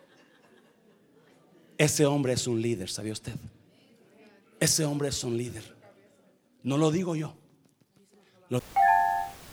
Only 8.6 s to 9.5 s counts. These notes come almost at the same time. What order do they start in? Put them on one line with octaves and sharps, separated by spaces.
G5 F5 A6 G#6 A5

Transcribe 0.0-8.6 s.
Ese hombre es un líder, ¿sabía usted? Ese hombre es un líder. No lo digo yo, lo